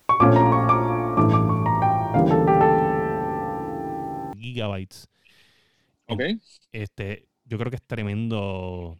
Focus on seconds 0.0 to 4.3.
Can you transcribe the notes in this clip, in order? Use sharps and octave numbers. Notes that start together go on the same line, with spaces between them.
C#6
A#1 A#2 A3 C#4 D6
A#5
C#6
D6
A1 G2 E3 A3 D6
D6
C#6
A#5
G5
D2 C#3 E3 G3 A#3 F5
A4
G4
A4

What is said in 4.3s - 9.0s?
gigabytes. Ok. Este, yo creo que es tremendo,